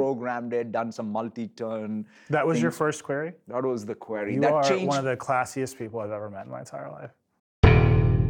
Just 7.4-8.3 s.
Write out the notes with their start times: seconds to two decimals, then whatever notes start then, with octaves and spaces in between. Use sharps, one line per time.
7.63 D#1 G2 C3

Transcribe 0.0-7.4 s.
programmed it, done some multi-turn. That was things. your first query? That was the query. You that are changed. one of the classiest people I've ever met in my entire life.